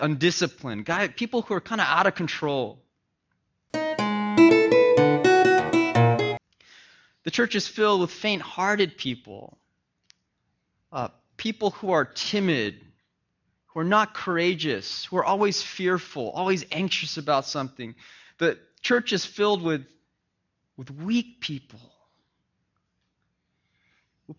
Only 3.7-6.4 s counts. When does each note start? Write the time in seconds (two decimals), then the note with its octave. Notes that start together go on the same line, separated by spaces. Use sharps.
3.74 D#4
3.99 G#3
4.37 E4
4.51 A4
4.72 B4
4.97 D3
5.24 F#4
5.45 F#4
5.58 D#2
5.73 E4
5.95 A#2
6.19 G#4